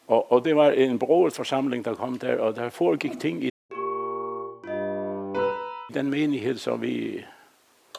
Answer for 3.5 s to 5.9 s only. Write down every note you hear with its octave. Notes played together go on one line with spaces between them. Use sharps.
A#2 G4 C#6
G2 F4 D#5
B4 A#5 B5 E6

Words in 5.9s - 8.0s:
den menighed, som vi